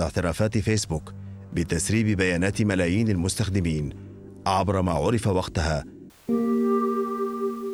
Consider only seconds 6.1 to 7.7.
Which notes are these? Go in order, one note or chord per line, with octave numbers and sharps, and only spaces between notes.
A#3 G4